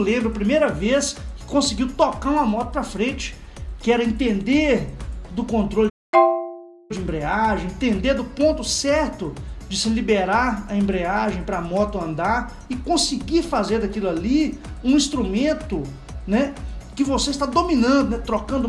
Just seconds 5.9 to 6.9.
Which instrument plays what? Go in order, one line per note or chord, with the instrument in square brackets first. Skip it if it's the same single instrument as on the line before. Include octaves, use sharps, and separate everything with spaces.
[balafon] F4 E5 G5 C6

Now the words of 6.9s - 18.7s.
de embreagem, entender do ponto certo de se liberar a embreagem para a moto andar e conseguir fazer daquilo ali um instrumento, né, que você está dominando, né? trocando